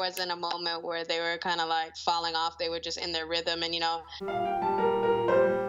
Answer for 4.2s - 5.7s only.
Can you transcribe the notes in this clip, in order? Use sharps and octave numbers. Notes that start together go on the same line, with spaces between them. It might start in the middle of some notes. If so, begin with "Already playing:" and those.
Already playing: G3
A#2 F5
A#2 G5
G3 A5
G3 A#4
A#2
A#4
A#2
G3 C5
G3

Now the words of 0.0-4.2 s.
wasn't a moment where they were kind of like falling off. They were just in their rhythm. And you know,